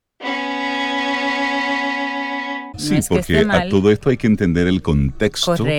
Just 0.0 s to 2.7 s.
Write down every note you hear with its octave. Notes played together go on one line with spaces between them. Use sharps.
B3 C#4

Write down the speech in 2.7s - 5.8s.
Sí, porque a todo esto hay que entender el contexto